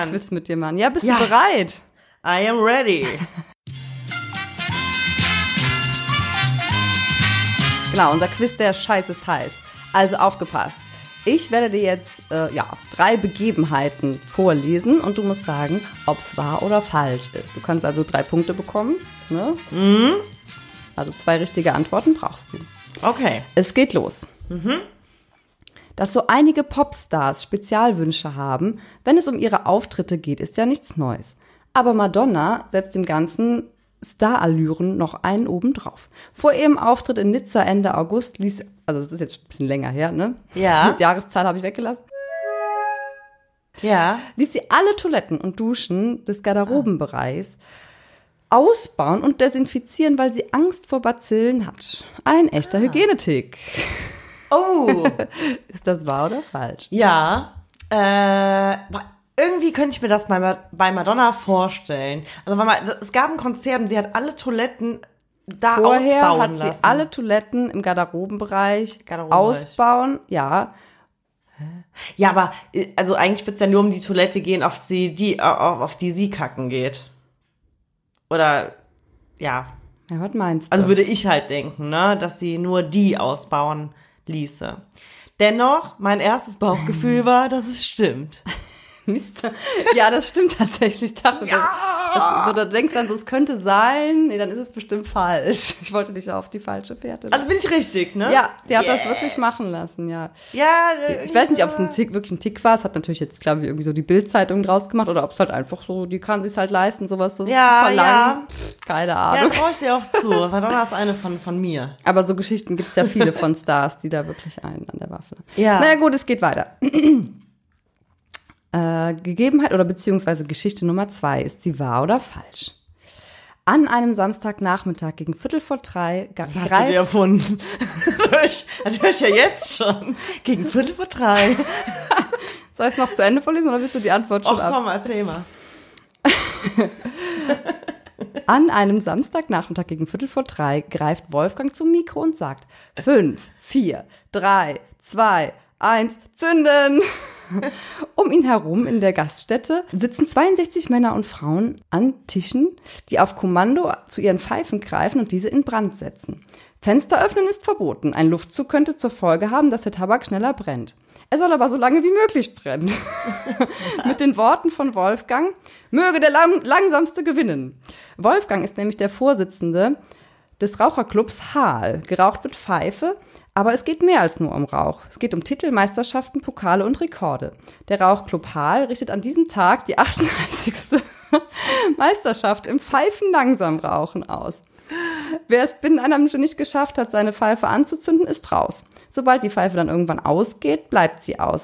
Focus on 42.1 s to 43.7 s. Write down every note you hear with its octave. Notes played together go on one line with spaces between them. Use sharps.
C#5
E5
G#4
G#5
C#5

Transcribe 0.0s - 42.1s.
Frittenfisch-Quiz mit dir machen. Ja, bist Ja. du bereit? I am ready. Genau, unser Quiz, der Scheiß ist heiß. Also aufgepasst. Ich werde dir jetzt äh, ja, drei Begebenheiten vorlesen und du musst sagen, ob es wahr oder falsch ist. Du kannst also drei Punkte bekommen. Ne? Also zwei richtige Antworten brauchst du. Okay. Es geht los. Dass so einige Popstars Spezialwünsche haben, wenn es um ihre Auftritte geht, ist ja nichts Neues. Aber Madonna setzt dem ganzen Starallüren noch einen oben drauf. Vor ihrem Auftritt in Nizza Ende August ließ, also das ist jetzt ein bisschen länger her, ne? Ja. Die Jahreszahl habe ich weggelassen.